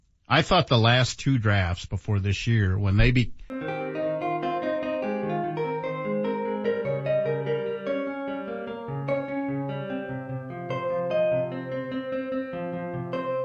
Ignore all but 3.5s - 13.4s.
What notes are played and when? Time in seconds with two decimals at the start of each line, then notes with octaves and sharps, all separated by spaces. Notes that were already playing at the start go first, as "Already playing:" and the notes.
Already playing: C4
3.61 D#3
3.68 G4
3.81 C4
3.95 D#4
4.02 D#3
4.21 D#3 F4
4.43 C4 F4
4.62 C4 D#4
4.83 C4 D#4
5.02 G#3 G4
5.23 D#3
5.29 F4
5.44 D#3
5.57 A#4
5.64 C4
5.83 D#3 C5
6.05 G#3
6.24 C4 A#4
6.45 G#3
6.64 G3 A#4
6.85 C#3 C#5
7.06 G3 D#5
7.25 C#3 A#4
7.46 G3 A#4
7.66 G3
7.87 C#4 C#5
8.07 C#4
8.28 G3
8.48 A#3
8.67 A#3
8.88 C#3
9.08 C#4 C#5
9.28 C#4
9.48 C#3
9.69 G3
9.90 C4
10.09 C3
10.29 C3
10.50 F3
10.70 C3 C5
10.90 F3
11.10 F3 D#5
11.32 C3
11.52 C4
11.72 C4
11.92 C4
12.12 C4
12.32 C4
12.53 F3
12.73 F3
12.94 C3
13.13 C4 C5